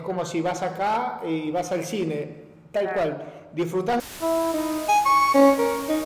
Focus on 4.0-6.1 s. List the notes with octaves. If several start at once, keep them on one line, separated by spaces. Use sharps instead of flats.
E4
D#4
G#5
C#6
C#4
A#4
D#4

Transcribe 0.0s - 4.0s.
como si vas acá y vas al cine, tal cual. Disfrutas